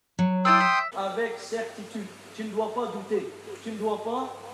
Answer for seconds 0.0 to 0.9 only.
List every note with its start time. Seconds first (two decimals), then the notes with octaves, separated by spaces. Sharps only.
0.19 F#3
0.45 E4 D5 G5 C6 D#6 E6
0.60 E5